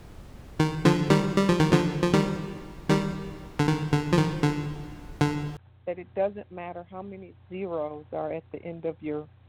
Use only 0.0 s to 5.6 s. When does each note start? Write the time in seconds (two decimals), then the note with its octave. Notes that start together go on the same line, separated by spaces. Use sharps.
0.60 D#3
0.85 D3 F3
1.10 D#3 G3
1.37 G3
1.49 F3
1.60 D#3
1.73 D3 F3
2.02 F3
2.13 D#3 G3
2.89 D#3 G3
3.59 D3
3.67 D#3
3.93 D3
4.13 F3
4.18 D#3
4.43 D3
5.21 D3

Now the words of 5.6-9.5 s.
that it doesn't matter how many zeros are at the end of your